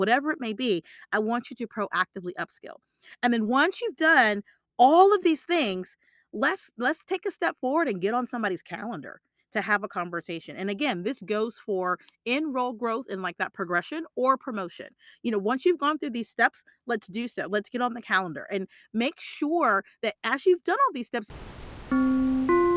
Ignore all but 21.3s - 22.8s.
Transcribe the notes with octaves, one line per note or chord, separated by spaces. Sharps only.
C4
F4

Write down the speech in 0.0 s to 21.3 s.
whatever it may be. I want you to proactively upskill. And then once you've done all of these things, let's let's take a step forward and get on somebody's calendar to have a conversation. And again, this goes for in role growth and like that progression or promotion. You know, once you've gone through these steps, let's do so. Let's get on the calendar and make sure that as you've done all these steps,